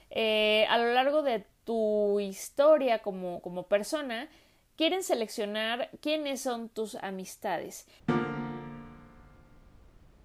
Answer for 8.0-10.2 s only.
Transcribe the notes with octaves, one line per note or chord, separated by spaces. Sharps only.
D3 F3 A#3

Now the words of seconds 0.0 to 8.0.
eh, a lo largo de tu historia como, como persona quieren seleccionar quiénes son tus amistades.